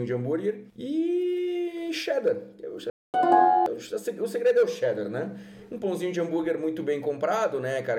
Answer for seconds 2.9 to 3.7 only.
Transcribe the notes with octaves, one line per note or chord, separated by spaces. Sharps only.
F#5
F4
G#5